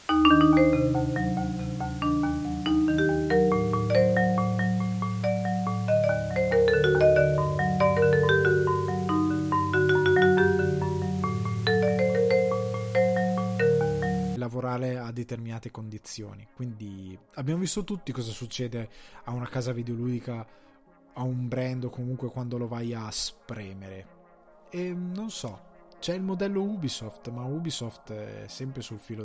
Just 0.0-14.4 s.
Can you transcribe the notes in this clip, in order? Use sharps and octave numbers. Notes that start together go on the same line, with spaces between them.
D#2 D#4
D4
D#3
D#4
D#2 C5
C3
D2
F#3
D2
C3
D2
D#3 D4
D#2
F#3
D#2 D#4
D#3
G4
D#2
F#3 A#4
A2
A2
D5
F#3 C5
F#3
A2
F#3
A2
A2
F#3 D5
F#3
A2
D3 D#5
D5
D#2
F#3
C5
D#2 A#4
A4
D3
F#4
D#2
D#5
D3 D5
G2
F#3
G2 D5
A#4
D3
A4
G2
G4
D3 F#4
G2
F#3
G2 D#4
D3
G2
D3 F#4
F#4
F#2
F#4
F#3
F#4
F#2 G4
D3
F#2
F#3
A2
A2
F#3 A4
D5
F#3
C5
A2
A#4
F#3 C5
A2
A2
F#3 C5
F#3
A2
D3 A#4
D#2
F#3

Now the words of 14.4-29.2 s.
lavorare a determinate condizioni. Quindi abbiamo visto tutti cosa succede a una casa videoludica, a un brand o comunque quando lo vai a spremere. E non so, c'è il modello Ubisoft, ma Ubisoft è sempre sul filo